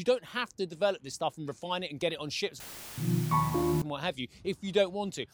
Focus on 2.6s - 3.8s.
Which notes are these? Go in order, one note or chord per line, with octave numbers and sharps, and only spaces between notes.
B2 D#3 F3
D#2 A5 B5 C#6
D4 F4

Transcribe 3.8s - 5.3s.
and what have you if you don't want to.